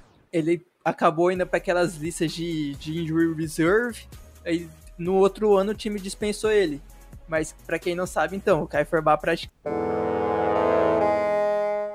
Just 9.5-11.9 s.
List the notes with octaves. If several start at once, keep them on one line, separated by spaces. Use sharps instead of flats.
E2 G#2 D3
A3
G#3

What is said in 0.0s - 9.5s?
ele acabou indo para aquelas listas de, de injury reserve. E no outro ano o time dispensou ele. Mas para quem não sabe, então, o Kai Forbar